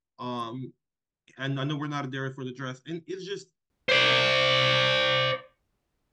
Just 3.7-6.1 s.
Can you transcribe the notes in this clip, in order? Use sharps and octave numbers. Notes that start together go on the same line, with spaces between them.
C5 D5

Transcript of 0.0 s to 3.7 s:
Um, and I know we're not there for the dress, and it's just